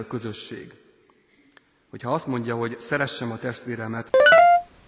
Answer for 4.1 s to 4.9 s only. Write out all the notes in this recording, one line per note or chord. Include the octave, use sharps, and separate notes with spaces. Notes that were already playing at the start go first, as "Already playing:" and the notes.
C5
D5
F#6
E5
F5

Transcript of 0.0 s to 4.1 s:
a közösség. Hogyha azt mondja, hogy szeressem a testvéremet,